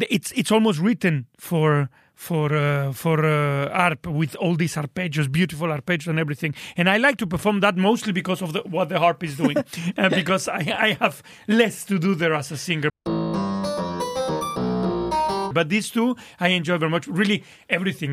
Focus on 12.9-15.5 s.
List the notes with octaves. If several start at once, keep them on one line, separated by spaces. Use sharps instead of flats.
A1
G2
D4
F2
B4
C4
D#2
D6
B1
A#1
D#4
G3